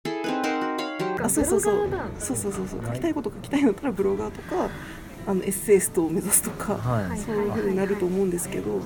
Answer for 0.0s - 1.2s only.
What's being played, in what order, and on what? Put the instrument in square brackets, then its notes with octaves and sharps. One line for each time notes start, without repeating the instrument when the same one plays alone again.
[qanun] E4 G#4 A4
C4 D#4 B4
D#4 A#4 C5 F#5
F#4
C#5 F5 B5
F#3 G4 C5